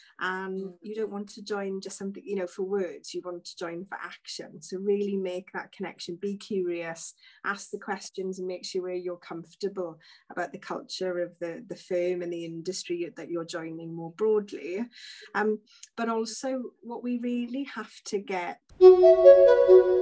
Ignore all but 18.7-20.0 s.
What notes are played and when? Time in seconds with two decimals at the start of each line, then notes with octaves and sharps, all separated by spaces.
18.80 F#4
19.02 E5
19.24 C#5
19.45 B4
19.67 F#4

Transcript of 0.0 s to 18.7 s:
And mm. you don't want to join just something you know for words. You want to join for action. So really make that connection. Be curious. Ask the questions and make sure you're comfortable about the culture of the the firm and the industry that you're joining more broadly. Um, but also what we really have to get